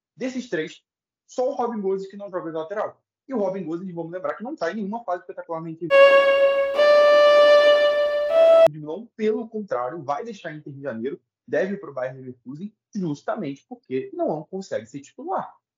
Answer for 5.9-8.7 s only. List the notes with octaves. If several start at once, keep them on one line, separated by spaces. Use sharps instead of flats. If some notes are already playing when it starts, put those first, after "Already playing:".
Already playing: C#5
D5
E5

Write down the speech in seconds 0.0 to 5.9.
Desses três, só o Robin Gosens que não joga de lateral. E o Robin Gosens, vamos lembrar, que não está em nenhuma fase espetacular na Inter